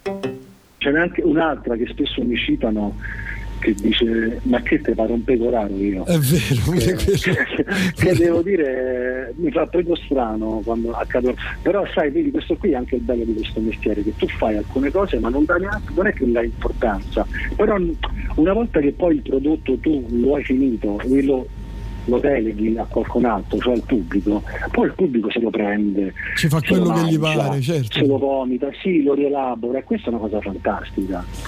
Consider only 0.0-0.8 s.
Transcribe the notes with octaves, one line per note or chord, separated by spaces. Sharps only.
G3
C3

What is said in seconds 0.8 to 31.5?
Ce n'è anche un'altra che spesso mi citano che dice ma che te pare un pecoraro io? È vero, pure quello. che devo dire mi fa proprio strano quando accadono però sai vedi questo qui è anche il bello di questo mestiere che tu fai alcune cose ma non, dà neanche, non è che non dà importanza però una volta che poi il prodotto tu lo hai finito e lo, lo deleghi a qualcun altro cioè al pubblico poi il pubblico se lo prende Ci fa quello che gli mangia, pare, certo. se lo vomita sì lo rielabora e questa è una cosa fantastica